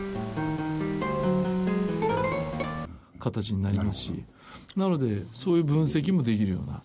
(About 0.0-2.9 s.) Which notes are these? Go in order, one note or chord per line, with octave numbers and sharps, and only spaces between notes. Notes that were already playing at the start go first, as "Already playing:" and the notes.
Already playing: G3
A2
D#3
D#3
G3
D2 C5
F#3
F#3
G#3
E3
A4
G#2 A#4
B4
C5
D#2 C#5
D#2
C#5
D5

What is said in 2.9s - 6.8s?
形になりますし、なので、そういう分析もできるような。